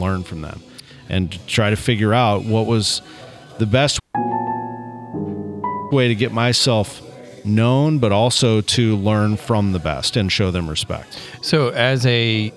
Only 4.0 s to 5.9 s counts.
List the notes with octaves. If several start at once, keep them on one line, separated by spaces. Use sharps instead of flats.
A#2 F#3 B3 G#5
A5
A5
G2 D#3 G#3
B5